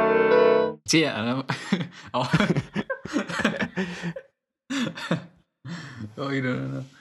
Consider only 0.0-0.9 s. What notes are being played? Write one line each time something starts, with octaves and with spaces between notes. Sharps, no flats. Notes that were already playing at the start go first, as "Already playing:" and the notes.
Already playing: F#2 D#3 A3
B4